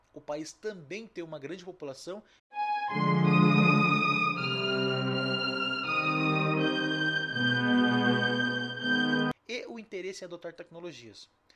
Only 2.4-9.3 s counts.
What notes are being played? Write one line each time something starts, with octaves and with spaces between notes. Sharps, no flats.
G#5
D3 F3 G#3 C6
D#6
C3 G3 C4 F6
F6
D#3 G3 C4 D#6
G6
B2 G#3 B3 G6
G6
D#3 G#3 B3 G6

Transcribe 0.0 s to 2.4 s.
O país também tem uma grande população